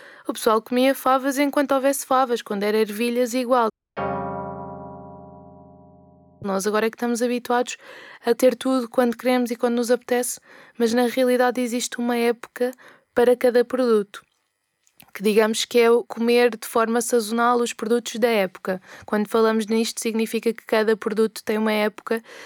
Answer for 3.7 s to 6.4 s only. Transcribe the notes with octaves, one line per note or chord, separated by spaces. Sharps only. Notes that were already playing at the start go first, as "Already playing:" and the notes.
F2 C#3 G3 C#5 D#5